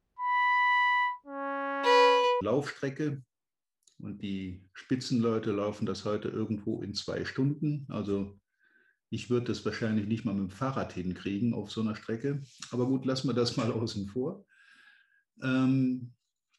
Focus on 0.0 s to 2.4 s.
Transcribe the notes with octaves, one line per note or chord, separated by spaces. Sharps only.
B5
C#4
B4